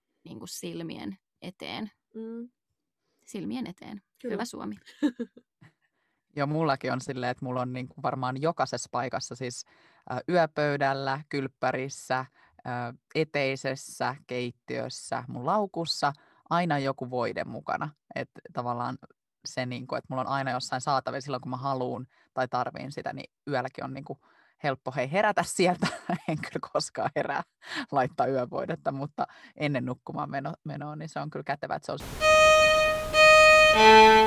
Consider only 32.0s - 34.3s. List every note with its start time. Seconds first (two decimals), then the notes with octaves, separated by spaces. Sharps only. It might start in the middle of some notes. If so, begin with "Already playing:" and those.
32.21 D#5
33.14 D#5
33.75 A3